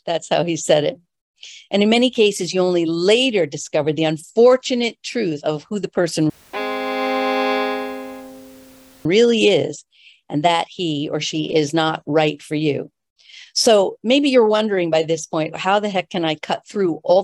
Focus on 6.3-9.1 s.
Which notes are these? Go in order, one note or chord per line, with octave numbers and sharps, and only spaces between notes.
G#3 C4